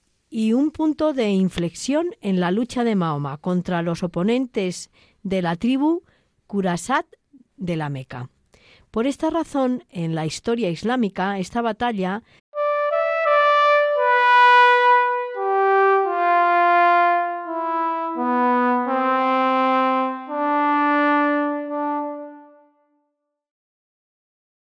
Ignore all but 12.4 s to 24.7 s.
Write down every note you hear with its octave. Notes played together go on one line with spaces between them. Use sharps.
D5
E5
D5
B4
G4
F4
E4
B3
C4
D4
D4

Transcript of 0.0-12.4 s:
y un punto de inflexión en la lucha de Mahoma contra los oponentes de la tribu Kurasat de la Meca. Por esta razón, en la historia islámica, esta batalla